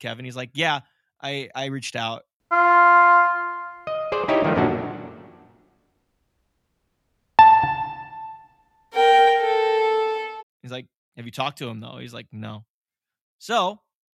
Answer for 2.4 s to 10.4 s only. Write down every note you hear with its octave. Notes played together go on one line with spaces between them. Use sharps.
F4
D#5
G#4 C5 D5
D#4 E4 G4 C#5 D#5
D#3 F3 G3 A3
F#2 A#2 D3 D4 F#4
A5
A#4 G5
A4